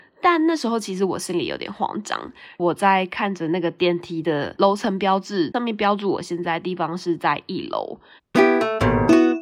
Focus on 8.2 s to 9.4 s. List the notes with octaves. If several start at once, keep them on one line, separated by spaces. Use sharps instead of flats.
B3 E4 G4
A3
A1 D#2 G#2 B2
B3 E4 F#4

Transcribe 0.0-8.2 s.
但那时候其实我心里有点慌张。我在看着那个电梯的楼层标志，上面标注我现在地方是在一楼。